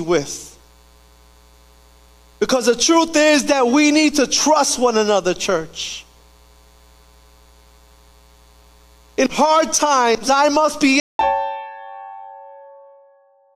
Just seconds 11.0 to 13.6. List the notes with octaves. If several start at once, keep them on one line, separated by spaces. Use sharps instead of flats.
C#5 G5 A5